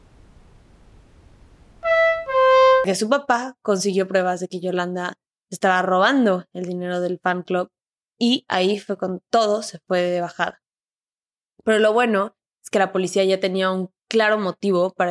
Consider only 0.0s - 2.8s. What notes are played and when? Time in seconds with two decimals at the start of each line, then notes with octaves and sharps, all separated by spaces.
1.84 E5
2.28 C5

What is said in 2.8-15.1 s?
que su papá consiguió pruebas de que Yolanda estaba robando el dinero del fan club y ahí fue cuando todo se fue de bajada. Pero lo bueno es que la policía ya tenía un claro motivo para